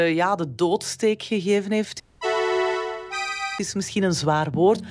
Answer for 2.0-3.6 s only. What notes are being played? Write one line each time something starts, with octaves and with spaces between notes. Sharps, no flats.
F#4 A4 E5 B5
G5 D#6 B6 D7 D#7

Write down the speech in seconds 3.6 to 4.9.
is misschien een zwaar woord.